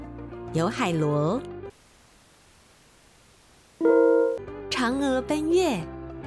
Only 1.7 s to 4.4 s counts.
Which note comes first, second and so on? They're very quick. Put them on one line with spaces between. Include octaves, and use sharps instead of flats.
E4 A#4 C5